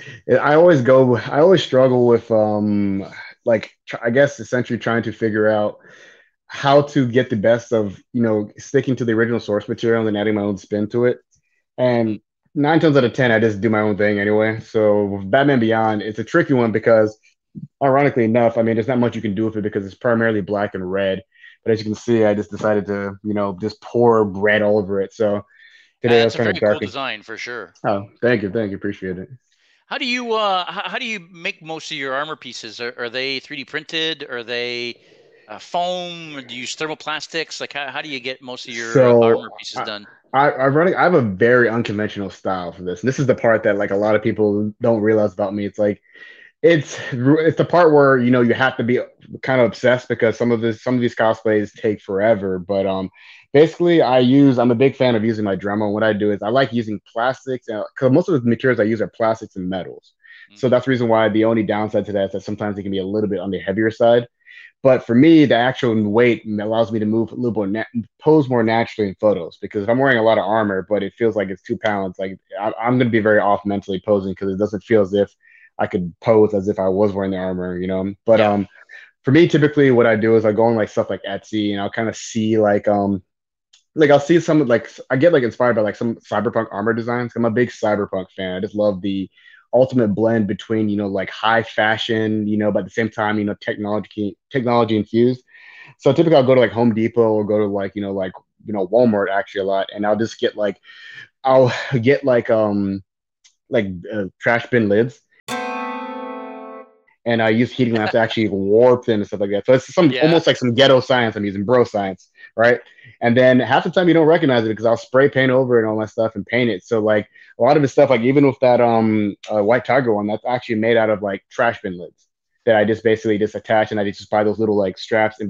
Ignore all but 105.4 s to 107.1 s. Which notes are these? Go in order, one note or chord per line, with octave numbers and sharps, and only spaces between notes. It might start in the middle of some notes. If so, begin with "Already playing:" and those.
A3 B3 C4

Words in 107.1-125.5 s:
and I use heating lamps to actually warp them and stuff like that. So it's some yeah. almost like some ghetto science. I'm using bro science, right? And then half the time you don't recognize it because I'll spray paint over it and all that stuff and paint it. So like a lot of the stuff, like even with that um uh, white tiger one, that's actually made out of like trash bin lids that I just basically just attach and I just buy those little like straps in